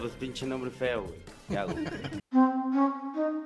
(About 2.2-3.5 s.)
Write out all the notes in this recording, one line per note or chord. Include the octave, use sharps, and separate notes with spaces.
C4
C#4
D#4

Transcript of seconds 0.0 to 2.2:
pues pinche nombre feo, güey. ¿Qué hago?